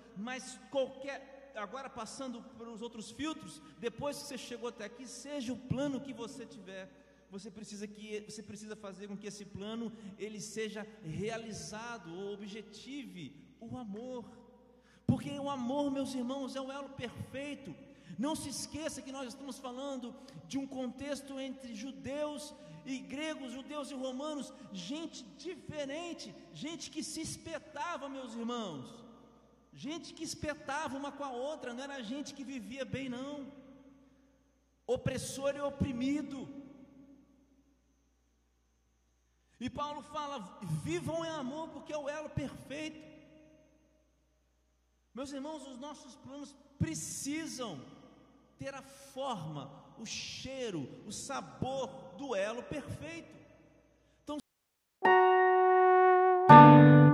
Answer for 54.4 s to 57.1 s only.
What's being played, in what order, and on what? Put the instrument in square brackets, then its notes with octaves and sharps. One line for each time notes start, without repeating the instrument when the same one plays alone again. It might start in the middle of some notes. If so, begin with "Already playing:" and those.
[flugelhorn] F#4 [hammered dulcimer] A#5
[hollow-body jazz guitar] D3 A#3 B3 [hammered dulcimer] D4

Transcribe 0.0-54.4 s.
mas qualquer agora passando para os outros filtros, depois que você chegou até aqui, seja o plano que você tiver, você precisa que você precisa fazer com que esse plano ele seja realizado ou objetive o amor. Porque o amor, meus irmãos, é o elo perfeito. Não se esqueça que nós estamos falando de um contexto entre judeus e gregos, judeus e romanos, gente diferente, gente que se espetava, meus irmãos gente que espetava uma com a outra, não era gente que vivia bem, não. Opressor e oprimido. E Paulo fala: vivam em amor, porque é o elo perfeito. Meus irmãos, os nossos planos precisam ter a forma, o cheiro, o sabor do elo perfeito. Então,